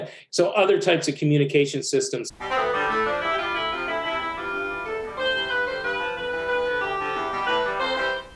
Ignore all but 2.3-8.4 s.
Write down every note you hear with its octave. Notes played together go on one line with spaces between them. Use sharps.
B2 G3
C4
D2 B3
D3 F3 G3
A2 A3
F3 D4
E2 E4
G4
B2 G3 F4
D2 E4
C3 F3 F4
D2 E4
C3 F3 E4
E2 E4
C3 E3 G3 F4
G2
E3 G3
E2 A4
B2 G3
D2 C5
C3 E3 G3
G2 B4
D3 G3 C5
G2 B4
F3
F2 B4
E3 G3 B4
D2 B4
D3 F3
D2 G4
D3 F3
E2
B2 G3
A2 B4
E3 G3
F2 C5
E3 G3 C5